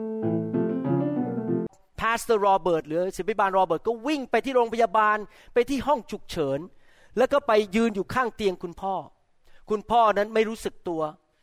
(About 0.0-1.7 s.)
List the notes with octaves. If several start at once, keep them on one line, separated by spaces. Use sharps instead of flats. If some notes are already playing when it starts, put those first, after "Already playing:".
Already playing: A3
A2 E3
C3 F3 A3
C4
C#3 F3 C#4
D4
B2 F#3 B3
A#3
A3
C3 F3